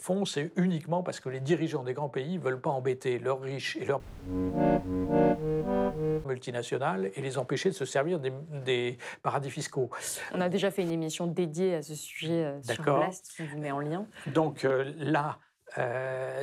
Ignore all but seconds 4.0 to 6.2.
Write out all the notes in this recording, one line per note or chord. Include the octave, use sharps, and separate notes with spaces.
F#2
D#3 F#3 A#3 D4
F#2
D#3 F#3 A#3 D4
D#3
G3 B3
D#3